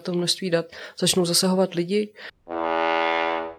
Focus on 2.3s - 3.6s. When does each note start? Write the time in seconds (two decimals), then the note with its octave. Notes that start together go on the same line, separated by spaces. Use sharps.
2.49 E2